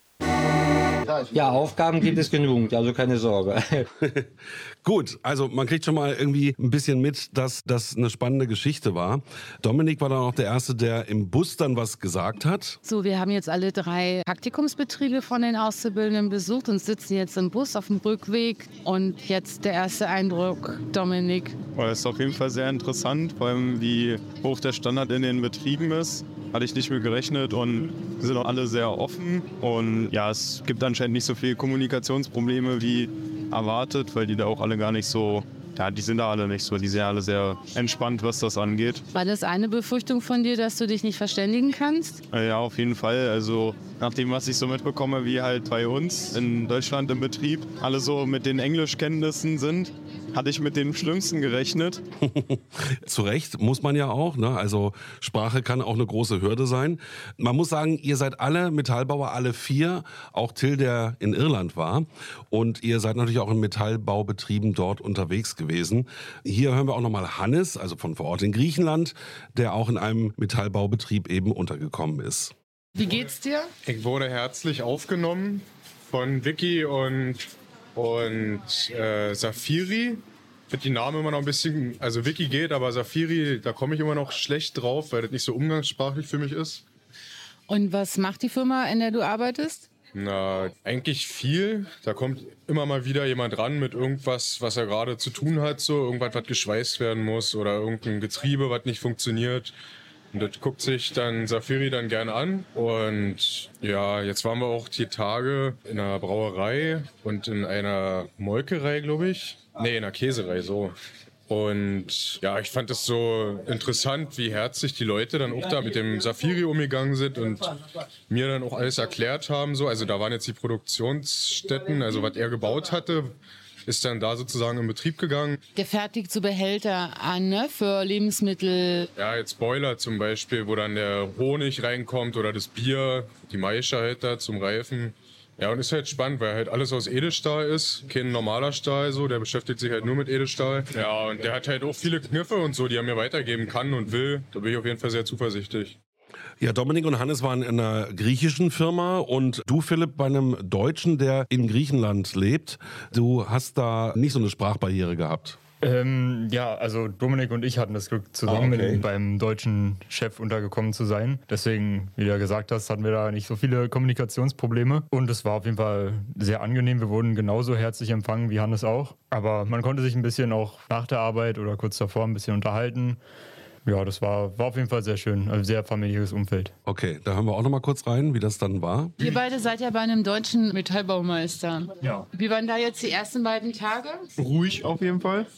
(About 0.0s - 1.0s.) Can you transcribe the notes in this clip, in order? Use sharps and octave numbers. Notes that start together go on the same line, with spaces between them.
E2 D#3 D4 F#4 B6 C7